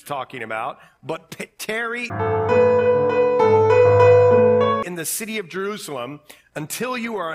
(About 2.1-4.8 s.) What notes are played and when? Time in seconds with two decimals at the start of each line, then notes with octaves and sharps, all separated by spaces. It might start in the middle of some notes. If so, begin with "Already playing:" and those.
Already playing: G#1 F#2
2.19 A4
2.49 A3 B4
2.79 B4
2.94 D3
3.09 B4
3.39 G#2 A4
3.70 B4
3.84 G#1
4.00 B4
4.31 A3 B4
4.61 C#5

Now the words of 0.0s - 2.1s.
talking about, but tarry